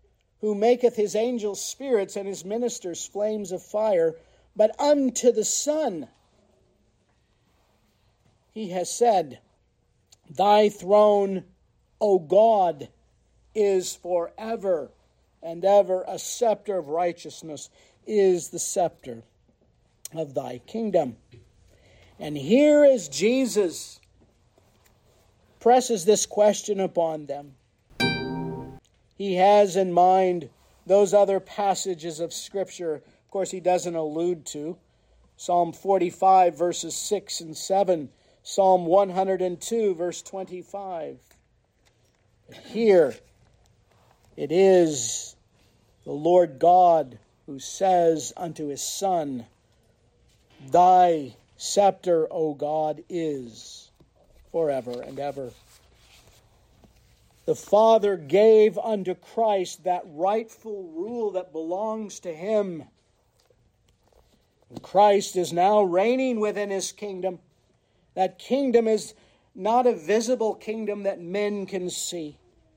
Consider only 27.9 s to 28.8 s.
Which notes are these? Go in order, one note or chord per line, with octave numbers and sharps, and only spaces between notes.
E2 C3 A#3 G5